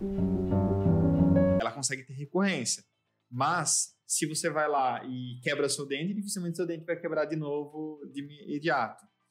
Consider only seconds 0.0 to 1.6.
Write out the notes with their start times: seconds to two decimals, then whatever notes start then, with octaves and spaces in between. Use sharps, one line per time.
0.01 G3
0.18 F#2
0.35 F#3
0.51 G2
0.67 G3
0.85 E2
1.02 C#4
1.18 F#2
1.36 C#5